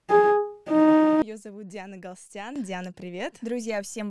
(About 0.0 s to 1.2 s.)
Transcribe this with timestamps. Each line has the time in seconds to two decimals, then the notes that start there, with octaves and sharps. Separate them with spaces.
0.10 G#4
0.70 D#4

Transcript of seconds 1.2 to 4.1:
Ее зовут Диана Галстян. Диана, привет. Друзья, всем